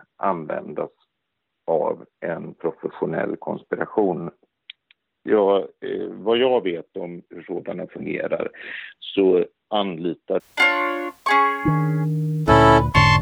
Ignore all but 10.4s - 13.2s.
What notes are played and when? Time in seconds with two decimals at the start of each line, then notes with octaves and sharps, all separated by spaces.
10.57 D4 F4 C#5
11.26 C#4 G#4 C#6
11.65 D#3 D4
12.48 D2 A#2 C#4 E4 A4 B4
12.95 E1 G#2 D3 C#4 A5 C6 C#6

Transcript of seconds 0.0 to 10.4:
användas av en professionell konspiration. Ja, eh, vad jag vet om hur sådana fungerar så anlitar